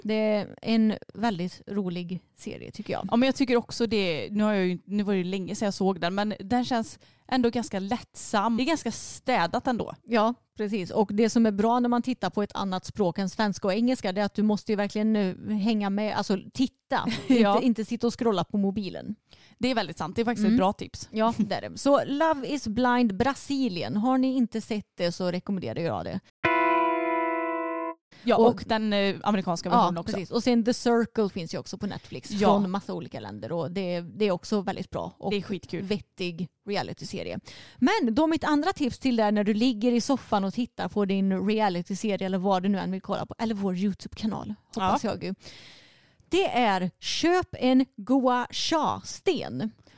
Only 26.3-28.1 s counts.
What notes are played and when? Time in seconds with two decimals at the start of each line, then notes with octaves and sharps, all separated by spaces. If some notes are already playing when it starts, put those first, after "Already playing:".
26.45 E4 F4 B4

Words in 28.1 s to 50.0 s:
Ja, Och- och, den eh, amerikanska versionen Ja, också. precis. Och sen The Circle finns ju också på Netflix Ja. från massa olika länder och det, det är också väldigt bra och Det är skitkul. vettig realityserie. Men då mitt andra tips till dig när du ligger i soffan och tittar på din realityserie eller vad du nu än vill kolla på, eller vår YouTube-kanal hoppas jag ju. Det är köp en gua sha-sten